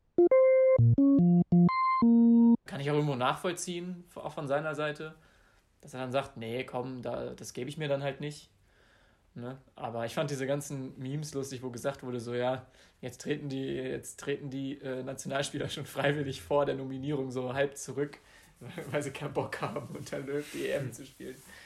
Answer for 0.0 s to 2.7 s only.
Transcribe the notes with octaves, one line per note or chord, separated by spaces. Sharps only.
F4
C5
A#2
C#4
F3
F3
C6
A#3